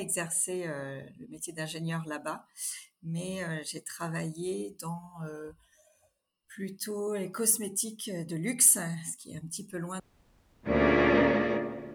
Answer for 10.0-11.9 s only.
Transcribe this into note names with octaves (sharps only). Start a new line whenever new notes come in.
D2 A#2 A#3 C#4 G#4 D5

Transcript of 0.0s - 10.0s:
exercé le métier d'ingénieur là-bas, mais j'ai travaillé dans plutôt les cosmétiques de luxe, ce qui est un petit peu loin